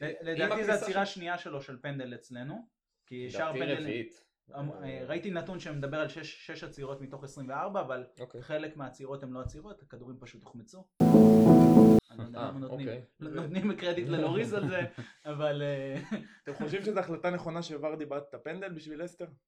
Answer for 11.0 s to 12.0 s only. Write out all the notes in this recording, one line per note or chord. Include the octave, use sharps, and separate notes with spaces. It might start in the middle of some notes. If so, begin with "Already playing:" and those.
Already playing: A2 E3 B3 E4
A2
E3 B3 E4
A2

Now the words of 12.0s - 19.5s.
אני לא יודע אה, למה נותנים- אוקיי. נותנים קרדיט ללוריס על זה, אבל... אה, אתם חושבים שזו החלטה נכונה שוורדי בעט את הפנדל בשביל אסטר?